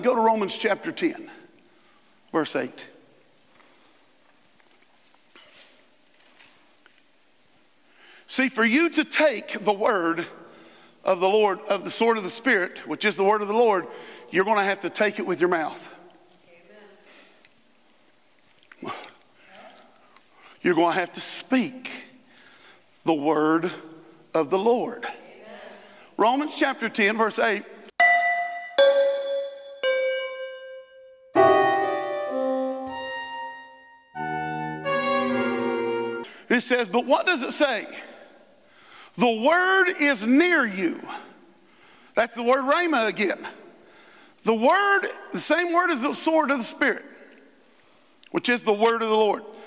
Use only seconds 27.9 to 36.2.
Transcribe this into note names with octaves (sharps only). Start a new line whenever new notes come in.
F5 B6
C#5
C5
E4 F#4 G4 D#5
D5
C4
A#5
D#2 F#5 A5
B3 G4 C5 C#5
A#2 A#4